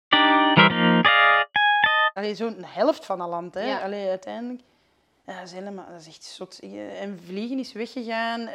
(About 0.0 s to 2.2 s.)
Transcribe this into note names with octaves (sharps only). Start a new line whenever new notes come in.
D4 D#4 G4 D5
E3 G3 A#4 C5 E5
F3 A#3 D#4
G#4 D5 D#5 F5
G#5
D#5 A5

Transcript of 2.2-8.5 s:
Allee, zo'n helft van een land, hè. Ja. Allee, uiteindelijk. Ja, dat, is helemaal, dat is echt zot. Ik- En Vliegen is weggegaan.